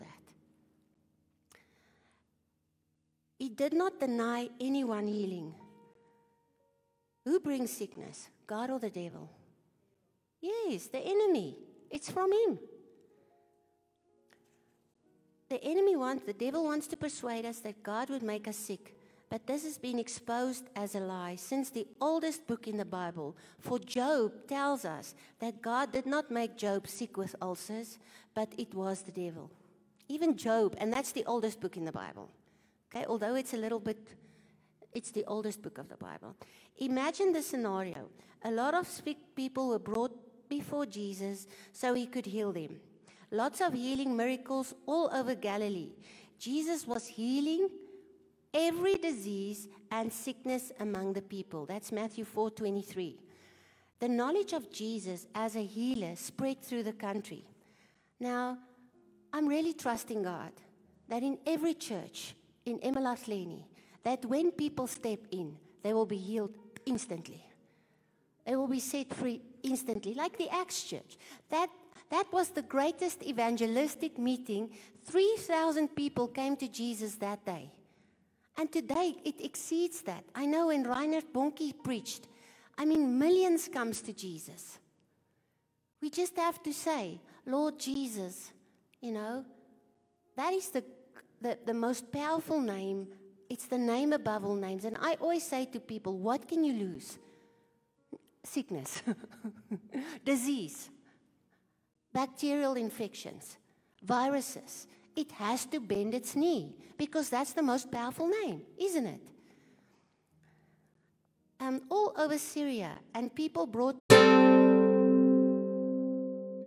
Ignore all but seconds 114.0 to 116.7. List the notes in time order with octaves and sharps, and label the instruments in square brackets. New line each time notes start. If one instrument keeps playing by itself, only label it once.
[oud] G3 C4 A4